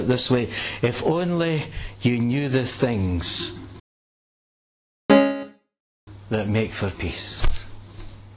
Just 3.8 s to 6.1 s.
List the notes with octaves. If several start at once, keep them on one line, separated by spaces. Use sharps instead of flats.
G#3 C#4